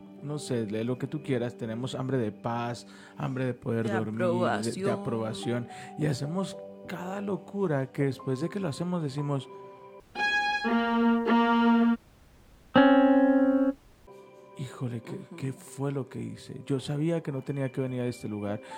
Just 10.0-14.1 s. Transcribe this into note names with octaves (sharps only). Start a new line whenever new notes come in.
G#5
A#3
A#3
C4 C#4